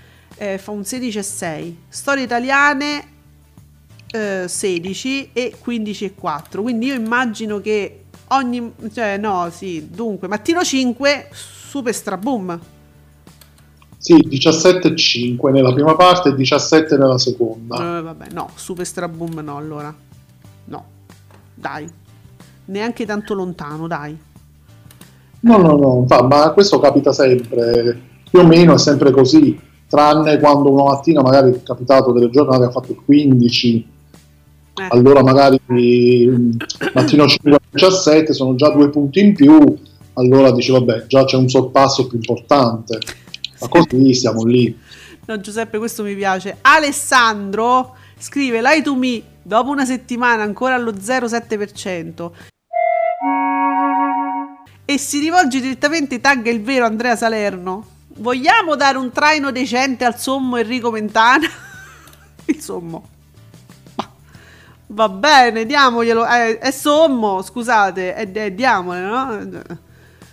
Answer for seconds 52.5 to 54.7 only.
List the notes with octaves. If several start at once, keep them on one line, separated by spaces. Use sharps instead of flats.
E5 F5
C#4 F#5 A#5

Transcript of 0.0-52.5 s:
eh, fa un 16,6, storie italiane eh, 16 e 15 e 4 quindi io immagino che ogni cioè no sì dunque mattino 5 super straboom. Sì, 17,5 nella prima parte e 17 nella seconda. Eh, vabbè no super straboom no allora. No dai. Neanche tanto lontano dai. No, no, no, ma questo capita sempre, più o meno è sempre così, tranne quando una mattina magari è capitato delle giornate ha fatto il 15, Eh. allora magari mm, mattino 5 17 sono già due punti in più, allora dici vabbè, già c'è un sorpasso più importante, ma così siamo lì. No, Giuseppe, questo mi piace. Alessandro scrive Lie to me dopo una settimana ancora allo 0,7%